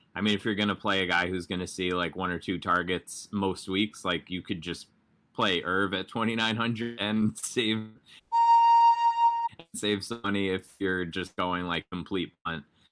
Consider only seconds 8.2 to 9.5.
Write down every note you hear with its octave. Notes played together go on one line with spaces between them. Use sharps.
A#5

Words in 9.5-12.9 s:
save some money if you're just going like complete punt.